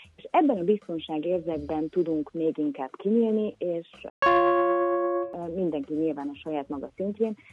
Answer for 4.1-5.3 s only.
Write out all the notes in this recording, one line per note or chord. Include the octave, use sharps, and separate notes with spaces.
F4 C#5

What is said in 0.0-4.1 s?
és ebben a biztonságérzetben tudunk még inkább kinyílni, és